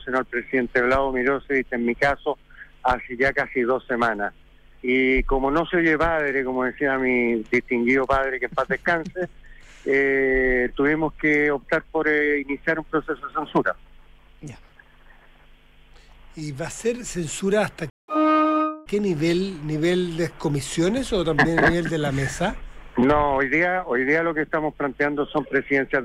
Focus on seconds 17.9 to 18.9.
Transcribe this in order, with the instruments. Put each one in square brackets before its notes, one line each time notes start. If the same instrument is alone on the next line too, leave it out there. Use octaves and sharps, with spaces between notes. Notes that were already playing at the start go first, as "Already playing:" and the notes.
[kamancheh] D#4 D#6